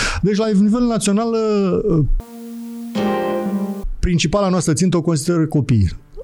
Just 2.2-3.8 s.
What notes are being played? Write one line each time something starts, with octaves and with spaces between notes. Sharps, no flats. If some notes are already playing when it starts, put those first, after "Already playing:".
Already playing: A#3
F3 G#3 A#3 D4 G4 C5
G3